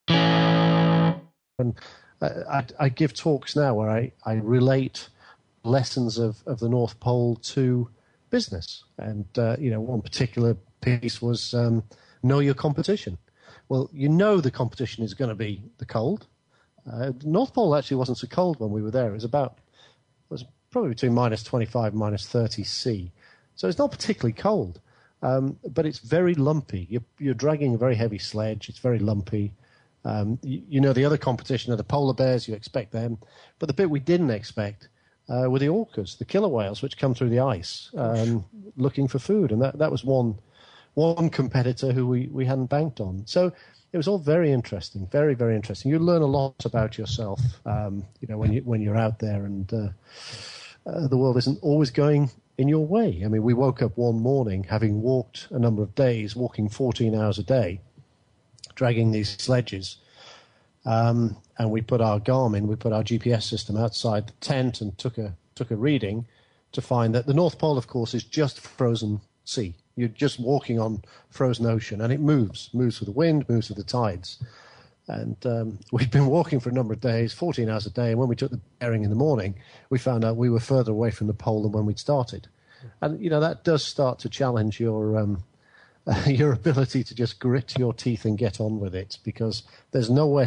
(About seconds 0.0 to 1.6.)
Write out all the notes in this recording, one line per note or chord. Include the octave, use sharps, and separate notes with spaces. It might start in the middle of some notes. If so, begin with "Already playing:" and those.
E3 C#4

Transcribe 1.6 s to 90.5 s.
And uh, I, I, give talks now where I, I relate lessons of, of the North Pole to business, and uh, you know, one particular piece was um, know your competition well, you know the competition is going to be the cold. Uh, North Pole actually wasn't so cold when we were there. It was about, it was probably between minus 25 minus 30 C. So it's not particularly cold. Um, but it's very lumpy. You're, you're, dragging a very heavy sledge. It's very lumpy. Um, you, you, know the other competition are the polar bears. You expect them, but the bit we didn't expect uh, were the orcas, the killer whales, which come through the ice um, looking for food, and that that was one one competitor who we, we hadn't banked on. So it was all very interesting, very very interesting. You learn a lot about yourself, um, you know, when you when you're out there, and uh, uh, the world isn't always going in your way. I mean, we woke up one morning having walked a number of days, walking 14 hours a day, dragging these sledges. Um, and we put our Garmin, we put our GPS system outside the tent and took a took a reading to find that the North Pole, of course, is just frozen sea. You're just walking on frozen ocean, and it moves, moves with the wind, moves with the tides. And um, we'd been walking for a number of days, 14 hours a day. And when we took the bearing in the morning, we found out we were further away from the pole than when we'd started. And you know that does start to challenge your um, your ability to just grit your teeth and get on with it because there's nowhere